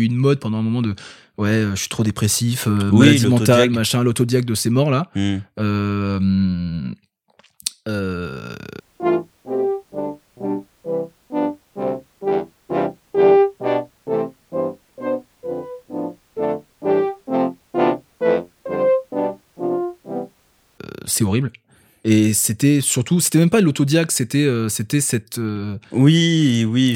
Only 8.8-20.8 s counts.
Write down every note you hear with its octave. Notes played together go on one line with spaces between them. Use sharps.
G2 E3 A3 F4
B2 A3 C4 G4
D2 D3 G3 D4
B2 G3 D4
C3 E3 G3 B4
G2 F3 B3 D4
D2 C3 G3 C4
E2 D3 G3 G4
E2 C3 E3 G3 D4 F4
E2 D3 G3 D4 G4
B2 G3 D4
C3 E3 A3 C4 A4
G2 E3 G3 B3 C5
B2 B3 D4 C5
F2 D3 F3 C4 B4
A2 F3 B3 D4
F2 D3 A3 D4 A4
A2 E3 G3 D4 G4
C3 F3 A3 C4
D2 C3 E3 B3 D4 F4
F2 E3 A3 B4
F2 D3 G3 C5
B2 G3 B3 D4
C3 F3 B3 D4 F4
C3 E3 G3 B3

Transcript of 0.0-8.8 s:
une mode pendant un moment de, ouais, euh, je suis trop dépressif, euh, Oui, maladie mentale, machin, l'autodiag de ces morts là. Hmm. Euh, euh,